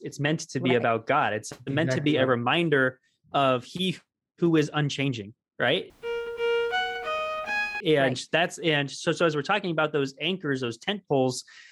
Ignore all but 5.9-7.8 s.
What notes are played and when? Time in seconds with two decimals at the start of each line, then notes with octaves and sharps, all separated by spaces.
6.03 A#4
6.37 A#4
6.72 F#5
7.04 D#5
7.46 G#5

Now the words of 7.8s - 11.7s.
And right. that's and so so as we're talking about those anchors, those tent poles,